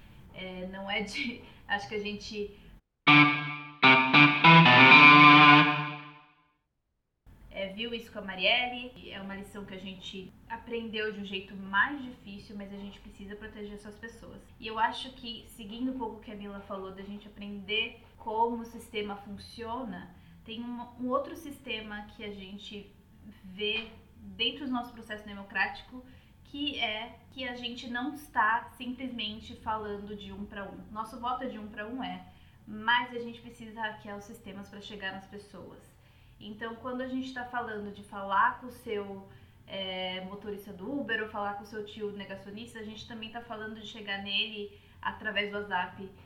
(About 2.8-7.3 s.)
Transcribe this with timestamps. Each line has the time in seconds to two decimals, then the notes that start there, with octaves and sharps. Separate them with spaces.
3.08 D3
3.84 C3
4.14 D3
4.44 E3
4.66 B2
4.77 C3
4.91 D3